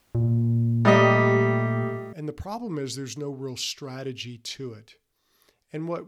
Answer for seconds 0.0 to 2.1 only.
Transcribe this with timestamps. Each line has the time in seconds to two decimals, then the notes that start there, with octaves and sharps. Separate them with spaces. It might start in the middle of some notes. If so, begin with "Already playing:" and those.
0.15 A#2
0.85 G3 A3 G4 D#5 B6